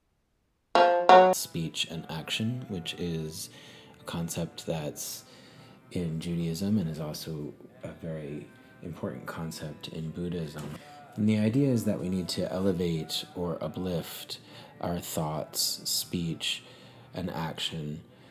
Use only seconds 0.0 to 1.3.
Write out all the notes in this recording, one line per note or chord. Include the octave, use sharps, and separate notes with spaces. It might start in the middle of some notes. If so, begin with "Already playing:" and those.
F3
F#3